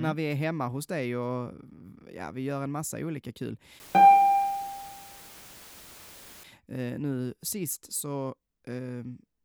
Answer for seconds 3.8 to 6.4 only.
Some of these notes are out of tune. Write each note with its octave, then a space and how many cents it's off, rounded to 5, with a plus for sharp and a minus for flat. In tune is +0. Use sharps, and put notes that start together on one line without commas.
G5 +20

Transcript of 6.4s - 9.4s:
Eh, nu sist så eh,